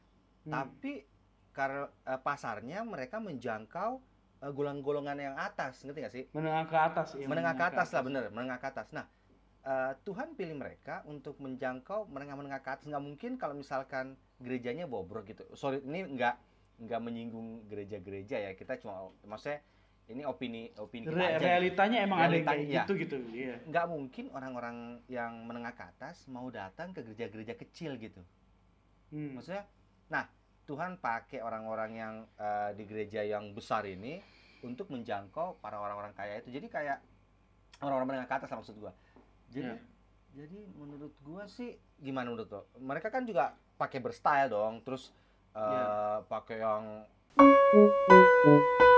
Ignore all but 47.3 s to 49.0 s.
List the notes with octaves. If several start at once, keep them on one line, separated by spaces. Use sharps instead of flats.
C#4 C#5 C#6
G#3
F#3 B4 B5
D3
B4 B5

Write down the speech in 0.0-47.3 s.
Hmm. tapi karena eh, pasarnya mereka menjangkau eh, golongan-golongan yang atas ngerti gak sih? Menengah ke atas ya, menengah ke atas lah bener menengah ke atas. Nah eh, Tuhan pilih mereka untuk menjangkau menengah-menengah ke atas. Nggak mungkin kalau misalkan gerejanya bobrok gitu. Sorry ini nggak nggak menyinggung gereja-gereja ya. Kita cuma maksudnya ini opini opini kita Re- aja realitanya emang ada yang kayak gitu gitu, iya. nggak mungkin orang-orang yang menengah ke atas mau datang ke gereja-gereja kecil gitu Hmm. maksudnya nah Tuhan pakai orang-orang yang eh, di gereja yang besar ini untuk menjangkau para orang-orang kaya itu jadi kayak orang-orang menengah ke atas lah maksud gua jadi Iya. jadi menurut gua sih gimana menurut lo mereka kan juga pakai berstyle dong terus eh, Iya. pakai yang